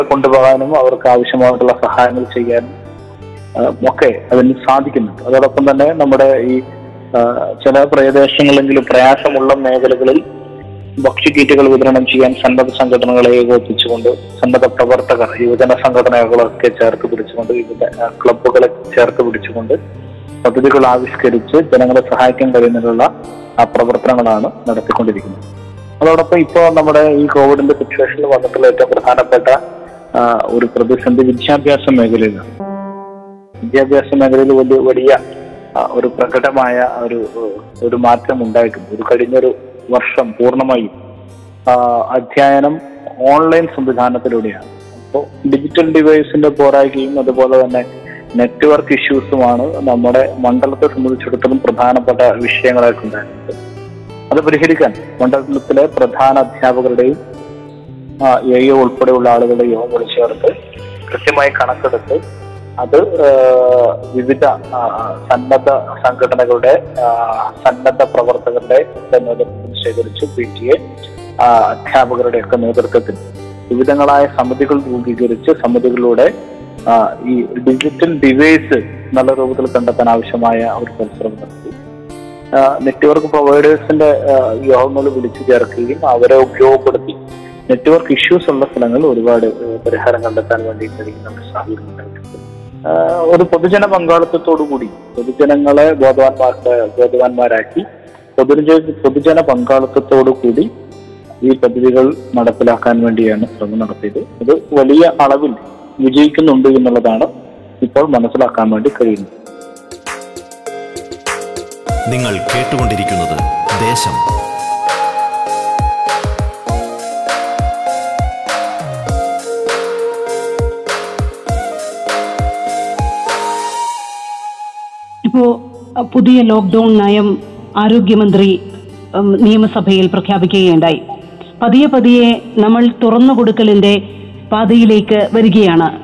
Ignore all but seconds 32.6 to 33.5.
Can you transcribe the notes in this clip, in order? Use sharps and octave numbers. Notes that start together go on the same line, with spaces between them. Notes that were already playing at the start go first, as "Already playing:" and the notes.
Already playing: G3